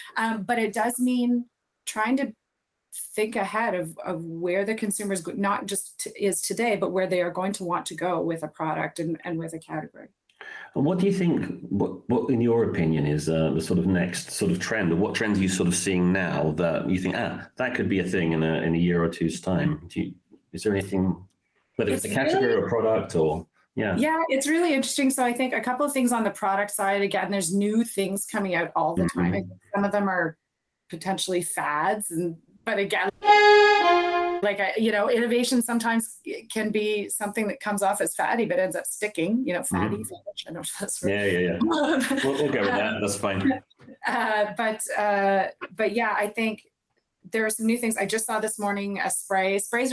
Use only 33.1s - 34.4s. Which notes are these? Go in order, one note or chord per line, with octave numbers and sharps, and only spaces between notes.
G#4
F4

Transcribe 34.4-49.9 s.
like I, you know innovation sometimes can be something that comes off as fatty but ends up sticking you know fatty mm-hmm. I know that's right. yeah yeah yeah. We'll, we'll, go with that. That's fine. Uh, but uh, but yeah i think there are some new things. I just saw this morning a spray. Sprays